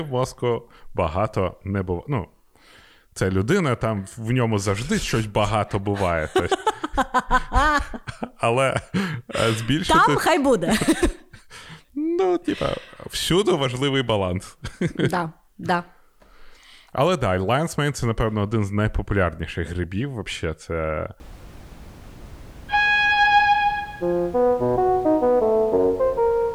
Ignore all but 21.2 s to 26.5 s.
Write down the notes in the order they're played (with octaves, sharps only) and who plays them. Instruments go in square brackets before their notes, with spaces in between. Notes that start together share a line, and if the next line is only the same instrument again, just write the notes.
[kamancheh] G#5
[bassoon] F3
B3
B2
F#4
D#4
B3
A3
F#2
C5
A#4